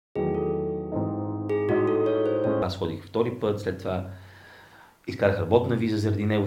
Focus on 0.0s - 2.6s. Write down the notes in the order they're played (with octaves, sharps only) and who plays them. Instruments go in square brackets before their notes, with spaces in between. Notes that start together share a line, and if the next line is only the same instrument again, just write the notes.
[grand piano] E2 D#3 F#3 A3 [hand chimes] G#4
[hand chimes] A4
[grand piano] G#2 E3 C4 D#4
[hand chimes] G#4
[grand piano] A2 G#3 D#4 [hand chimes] F#4
[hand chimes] A4
C#5
C5
[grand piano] A2 G#3 C#4 [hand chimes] C#5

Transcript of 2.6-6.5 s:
Аз ходих втори път, след това изкарах работна виза заради него.